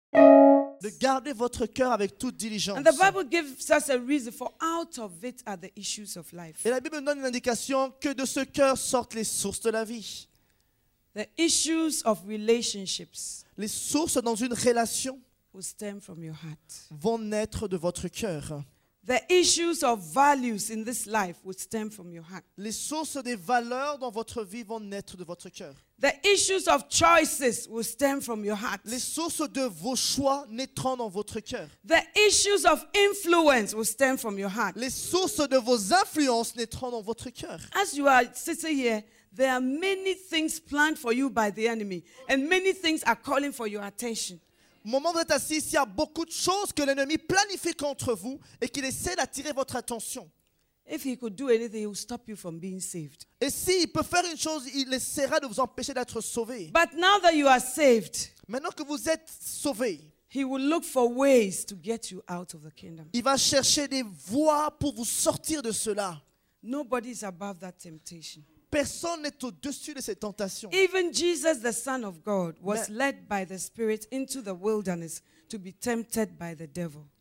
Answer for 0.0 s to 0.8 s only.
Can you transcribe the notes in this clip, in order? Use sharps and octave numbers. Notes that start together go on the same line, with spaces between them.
C#4 D#5 E5